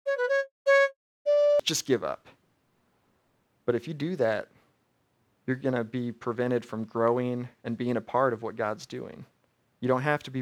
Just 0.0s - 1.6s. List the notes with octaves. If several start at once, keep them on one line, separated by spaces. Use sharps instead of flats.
C#5
B4
C#5
C#5
D5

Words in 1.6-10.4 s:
Just give up. But if you do that, you're going to be prevented from growing and being a part of what God's doing. You don't have to be